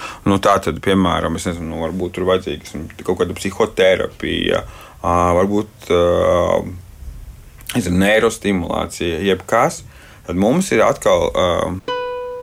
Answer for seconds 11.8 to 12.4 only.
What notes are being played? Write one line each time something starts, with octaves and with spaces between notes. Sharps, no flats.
B4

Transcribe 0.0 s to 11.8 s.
nu tā tad, piemēram, es nezinu, nu, varbūt tur vajadzīgas kaut kāda psihoterapija, varbūt nezinu, neirostimulācija, jebkas. Tad mums ir atkal uh,